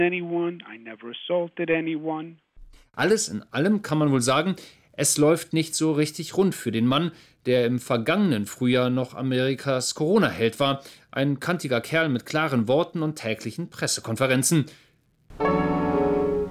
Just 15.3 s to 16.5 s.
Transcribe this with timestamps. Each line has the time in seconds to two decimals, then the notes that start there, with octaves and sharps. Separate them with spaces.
15.40 E2 D3 F#3 C#4 A4 C#5
15.92 G#4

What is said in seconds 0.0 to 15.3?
anyone, I never assaulted anyone. Alles in allem kann man wohl sagen, es läuft nicht so richtig rund für den Mann, der im vergangenen Frühjahr noch Amerikas Corona-Held war, ein kantiger Kerl mit klaren Worten und täglichen Pressekonferenzen.